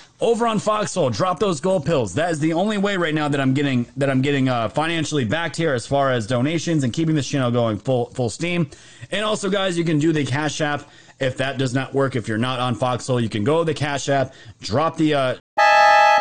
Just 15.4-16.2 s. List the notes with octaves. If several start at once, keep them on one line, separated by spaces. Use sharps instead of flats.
D#5 E5 G#5 A5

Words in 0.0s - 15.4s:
Over on Foxhole, drop those gold pills. That is the only way right now that I'm getting that I'm getting uh, financially backed here as far as donations and keeping this channel going full full steam. And also, guys, you can do the Cash App if that does not work. If you're not on Foxhole, you can go to the Cash App, drop the uh,